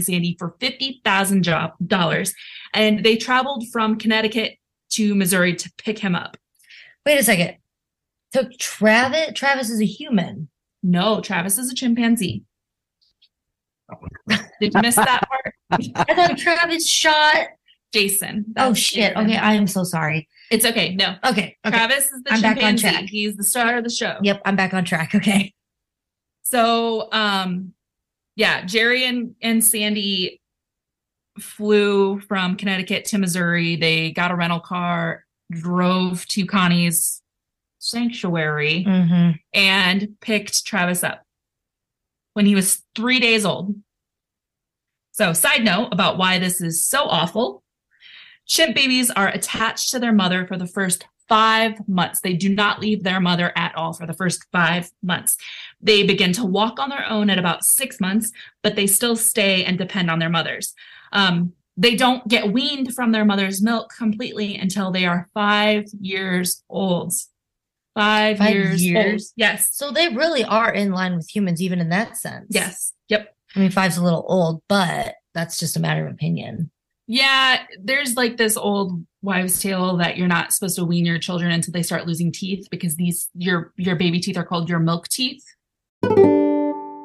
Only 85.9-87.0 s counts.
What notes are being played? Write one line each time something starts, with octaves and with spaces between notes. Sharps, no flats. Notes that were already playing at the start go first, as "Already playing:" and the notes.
B4
A4
G4
D4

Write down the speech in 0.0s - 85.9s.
Sandy for $50,000. And they traveled from Connecticut to Missouri to pick him up. Wait a second. So Travis, Travis is a human. No, Travis is a chimpanzee. Did you miss that part? I thought Travis shot. Jason. Oh shit. Jason. Okay, I am so sorry. It's okay. No. Okay. Okay. Travis is the I'm back on chimpanzee. He's the star of the show. Yep, I'm back on track. Okay. So, um, yeah, Jerry and, and Sandy flew from Connecticut to Missouri. They got a rental car, drove to Connie's sanctuary, Mm-hmm. and picked Travis up when he was three days old. So, side note about why this is so awful chimp babies are attached to their mother for the first five months. They do not leave their mother at all for the first five months. They begin to walk on their own at about six months, but they still stay and depend on their mothers. Um, they don't get weaned from their mother's milk completely until they are five years old. Five, Five years, years? old. Yes. So they really are in line with humans, even in that sense. Yes. Yep. I mean, five's a little old, but that's just a matter of opinion. Yeah, there's like this old wives' tale that you're not supposed to wean your children until they start losing teeth because these your your baby teeth are called your milk teeth.